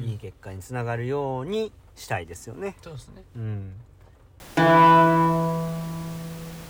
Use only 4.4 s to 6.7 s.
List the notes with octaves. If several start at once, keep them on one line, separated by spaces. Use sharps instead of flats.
E3 E4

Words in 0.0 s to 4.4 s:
いい結果につながるようにしたいですよね。そうですね。うん。